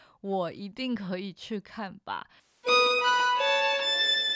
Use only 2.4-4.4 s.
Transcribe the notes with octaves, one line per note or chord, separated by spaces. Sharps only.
B4 D#6
B5 F#6
C#5 A5
A6